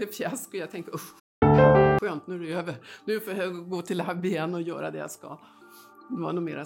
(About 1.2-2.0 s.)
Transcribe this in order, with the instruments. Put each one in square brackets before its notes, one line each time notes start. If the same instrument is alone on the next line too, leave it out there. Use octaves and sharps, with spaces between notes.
[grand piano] D2 [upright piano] A4
[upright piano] C5
[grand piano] D4
[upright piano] G4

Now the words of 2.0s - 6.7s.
skönt, nu är det över. Nu får jag gå till labb igen och göra det jag ska. Det var nog mera